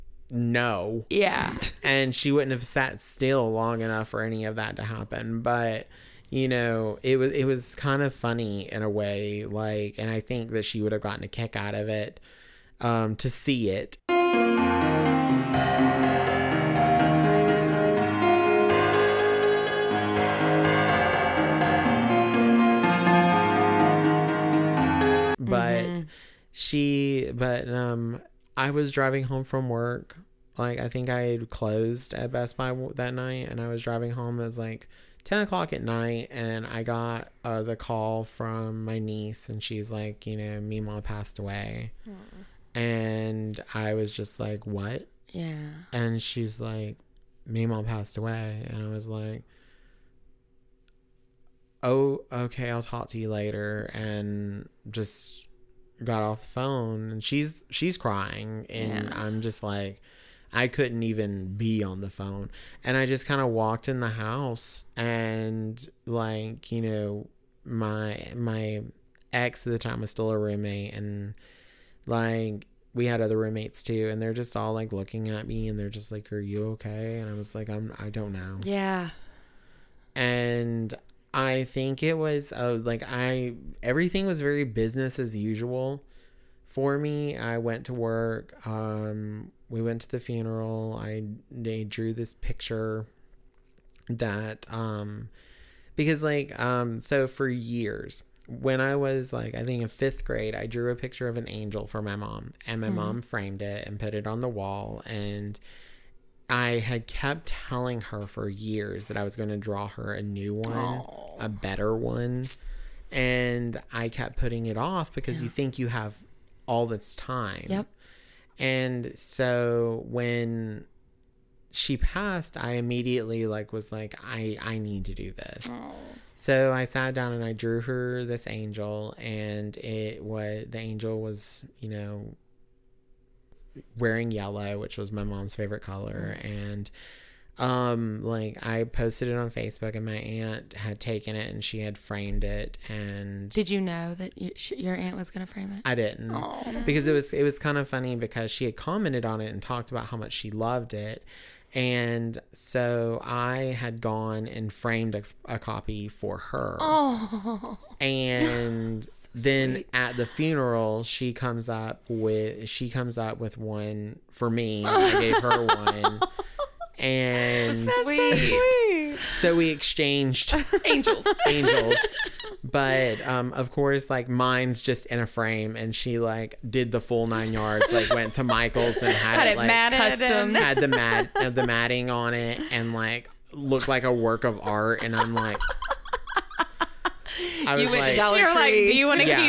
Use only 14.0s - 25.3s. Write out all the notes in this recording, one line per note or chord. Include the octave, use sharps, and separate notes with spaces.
F4
A#3
F2
D#3
C4
C3
C2
C3
F1
F1
D#3
D#2
D#3
G#3
D#3
G#3
G#2
F4
G#3
G#1
G#4
G#4
G#4
G#4
G#2
G#1
D#3
G#1
F1
F1
D#3
F1
A#2
F4
A#3
F4
F3
F3
G#2
G#2
D#3
D#3
D#3
D#3
F2
G#4